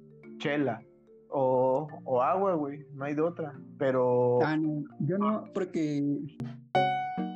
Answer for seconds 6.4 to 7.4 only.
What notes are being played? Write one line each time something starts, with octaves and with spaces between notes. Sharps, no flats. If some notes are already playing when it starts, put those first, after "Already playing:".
Already playing: C3 D#3 A#3
C#3 G#3 C4 F#4 C#5 F#5
F#3 A#3 D#4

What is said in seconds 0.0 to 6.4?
chela. O, o agua, güey. No hay de otra. Pero. Ah, no. Yo no, porque